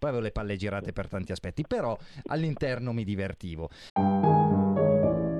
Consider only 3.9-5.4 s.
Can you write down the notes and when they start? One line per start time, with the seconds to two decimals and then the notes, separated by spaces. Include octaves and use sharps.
3.96 G2 G5
4.23 D#3 G#3 G#5
4.50 G2
4.76 D#3 G#3 C#5
5.03 A1 D5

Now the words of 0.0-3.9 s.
Poi avevo le palle girate per tanti aspetti, però all'interno mi divertivo.